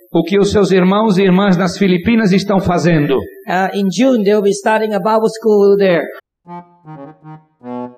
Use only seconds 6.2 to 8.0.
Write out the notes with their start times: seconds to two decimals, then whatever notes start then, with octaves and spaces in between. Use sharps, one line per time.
6.47 F3
6.86 D#3
6.95 C#3
7.04 D#3
7.23 D#3
7.62 B2